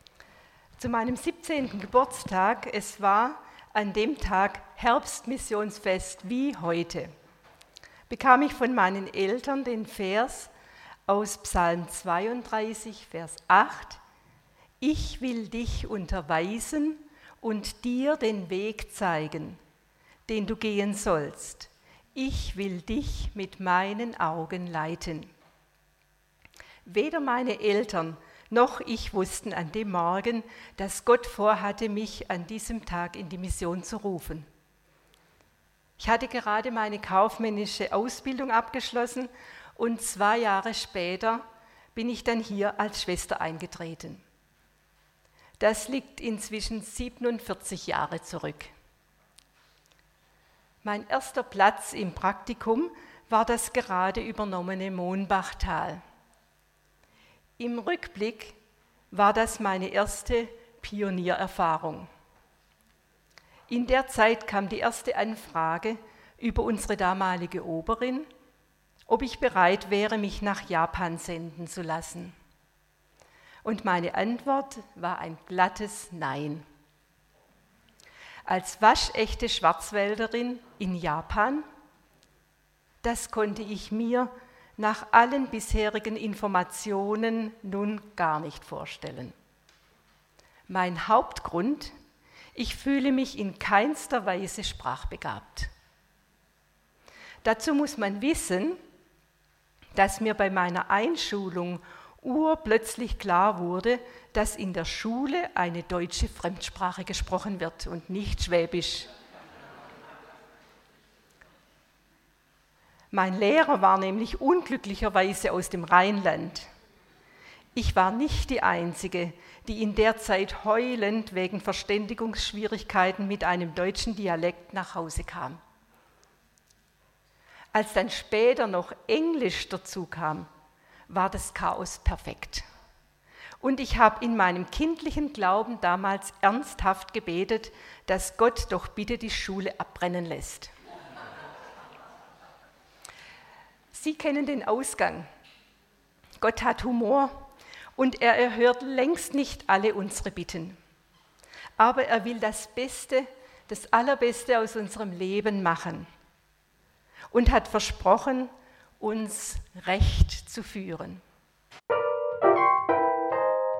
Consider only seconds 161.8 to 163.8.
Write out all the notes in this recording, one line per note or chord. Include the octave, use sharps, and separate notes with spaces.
A#4 B4 D5 F6
F4 G4 A#4 D5 E5
G5 C6 C#6
E4 A#4 B4 G5 B5
C5 D#5 G#5 A#5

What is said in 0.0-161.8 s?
Zu meinem 17. Geburtstag, es war an dem Tag Herbstmissionsfest wie heute, bekam ich von meinen Eltern den Vers aus Psalm 32, Vers 8. Ich will dich unterweisen und dir den Weg zeigen, den du gehen sollst. Ich will dich mit meinen Augen leiten. Weder meine Eltern noch ich wussten an dem Morgen, dass Gott vorhatte, mich an diesem Tag in die Mission zu rufen. Ich hatte gerade meine kaufmännische Ausbildung abgeschlossen und zwei Jahre später bin ich dann hier als Schwester eingetreten. Das liegt inzwischen 47 Jahre zurück. Mein erster Platz im Praktikum war das gerade übernommene Mohnbachtal. Im Rückblick war das meine erste Pioniererfahrung. In der Zeit kam die erste Anfrage über unsere damalige Oberin, ob ich bereit wäre, mich nach Japan senden zu lassen. Und meine Antwort war ein glattes Nein. Als waschechte Schwarzwälderin in Japan, das konnte ich mir nach allen bisherigen Informationen nun gar nicht vorstellen. Mein Hauptgrund, ich fühle mich in keinster Weise sprachbegabt. Dazu muss man wissen, dass mir bei meiner Einschulung urplötzlich klar wurde, dass in der Schule eine deutsche Fremdsprache gesprochen wird und nicht Schwäbisch. Mein Lehrer war nämlich unglücklicherweise aus dem Rheinland. Ich war nicht die Einzige, die in der Zeit heulend wegen Verständigungsschwierigkeiten mit einem deutschen Dialekt nach Hause kam. Als dann später noch Englisch dazu kam, war das Chaos perfekt. Und ich habe in meinem kindlichen Glauben damals ernsthaft gebetet, dass Gott doch bitte die Schule abbrennen lässt. Sie kennen den Ausgang. Gott hat Humor und er erhört längst nicht alle unsere Bitten. Aber er will das Beste, das Allerbeste aus unserem Leben machen und hat versprochen, uns recht zu führen.